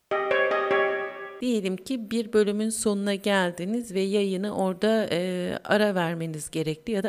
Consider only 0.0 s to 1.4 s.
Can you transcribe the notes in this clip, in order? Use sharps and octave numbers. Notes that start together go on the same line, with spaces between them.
G4 D#5
C5 C#5
G4 D#5
G4 C#5